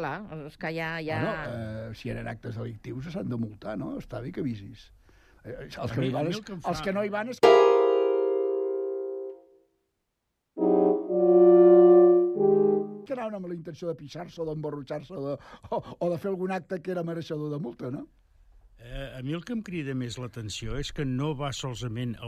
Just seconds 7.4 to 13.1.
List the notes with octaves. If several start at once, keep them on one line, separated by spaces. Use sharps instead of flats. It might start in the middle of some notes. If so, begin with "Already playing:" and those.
E4 G4 G#4 A#4 C5 F5
F#3 C4 D#4 E4 G4 G#4
F#3 F4 D5
D#3 G#3 G4